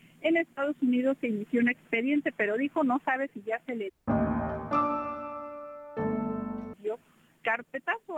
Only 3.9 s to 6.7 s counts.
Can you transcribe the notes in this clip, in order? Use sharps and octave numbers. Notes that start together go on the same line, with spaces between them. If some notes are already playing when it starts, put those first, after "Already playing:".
A1 D#2 D#5
D4 D6 E6
G1 A3 A4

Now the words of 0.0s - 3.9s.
en Estados Unidos se inició un expediente, pero dijo no sabe si ya se le